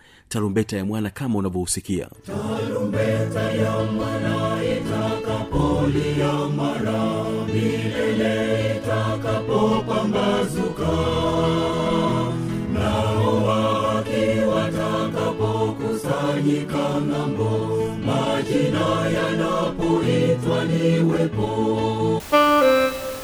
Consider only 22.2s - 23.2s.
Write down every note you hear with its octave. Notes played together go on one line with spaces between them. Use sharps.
D4
C4